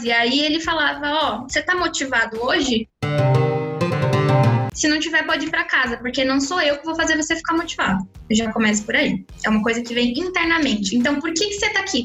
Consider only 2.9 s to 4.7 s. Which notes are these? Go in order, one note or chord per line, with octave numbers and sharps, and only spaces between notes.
D3
C3
D#3
F3
D3
C3
D3
C3
A#2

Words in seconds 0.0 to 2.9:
E aí ele falava: Ó, oh, você tá motivado hoje?